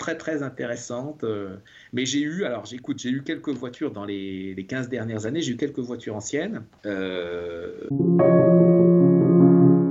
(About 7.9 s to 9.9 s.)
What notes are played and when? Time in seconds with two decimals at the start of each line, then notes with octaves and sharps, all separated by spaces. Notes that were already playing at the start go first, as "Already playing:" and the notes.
Already playing: C#3
7.99 F3
8.19 F3 C#5 D#5
8.39 F3
8.60 F3
8.79 F3
9.00 C#3
9.21 F3
9.40 C#3
9.61 C#3